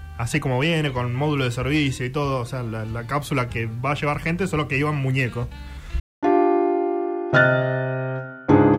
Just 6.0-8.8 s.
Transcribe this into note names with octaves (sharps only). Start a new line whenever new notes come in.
D4 F4 G4
C3 D#5 F6 F#6 A6
C#2 G#2 D4 G#4